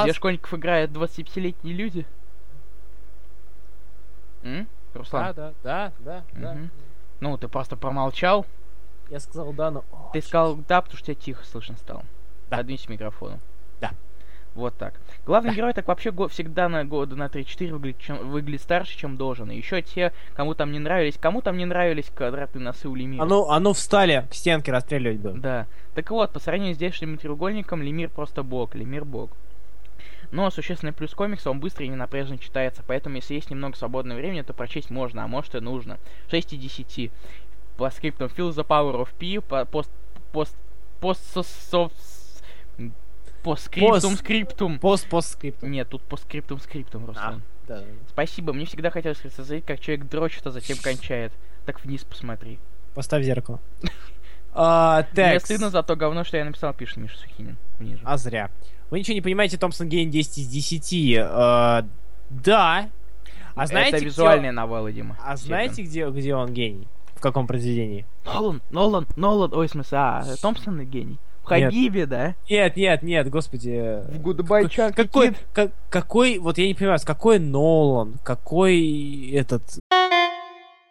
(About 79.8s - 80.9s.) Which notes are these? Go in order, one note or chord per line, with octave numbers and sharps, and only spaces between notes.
F#4
F4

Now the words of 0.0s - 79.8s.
Где, где школьников играют 25-летние люди? М? Руслан? да, да, да, Мгм. Ну, ты просто промолчал. Я сказал да, но... О, Ты сказал да, потому что тебя тихо слышно стало. Да. Подвинься к микрофону. Да. Вот так. Главный герой так вообще го- всегда на года на 3-4 выглядит, чем- выглядит старше, чем должен. И еще те, кому там не нравились, кому там не нравились квадратные носы у Лемира. А ну, а ну встали, к стенке расстреливать будем. Да. Так вот, по сравнению с здешним треугольником, Лемир просто бог, Лемир бог. Но существенный плюс комикса, он быстро и ненапряжно читается, поэтому если есть немного свободного времени, то прочесть можно, а может и нужно. 6 из 10. По скриптам Feel the Power of P, по пост... пост... пост... с- по скриптум скриптум. Пост, пост скрипт. Нет, тут по скриптум скриптум, Руслан. Да, да. Спасибо, мне всегда хотелось лицезреть, как человек дрочит, а затем кончает. Так вниз посмотри. Поставь зеркало. А, Мне стыдно за то говно, что я написал, пишет Миша Сухинин. Ниже. А зря. Вы ничего не понимаете, Томпсон гений 10 из 10. А, да. А знаете, Это где- визуальная новелла, Дима. А знаете, где, где он гений? В каком произведении? Нолан, Нолан, Нолан, ой, в смысле, а, Томпсон и гений. В Хабибе, да? Нет, нет, нет, господи. В Goodbye, Chunky какой, как- какой, вот я не понимаю, какой Нолан, какой этот,